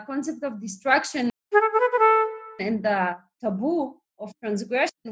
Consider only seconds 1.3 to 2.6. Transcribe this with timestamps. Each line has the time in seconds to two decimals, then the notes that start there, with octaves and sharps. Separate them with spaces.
1.52 G#4
1.61 A4
1.73 A4
1.80 B4
1.92 B4
1.99 A4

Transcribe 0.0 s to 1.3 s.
concept of destruction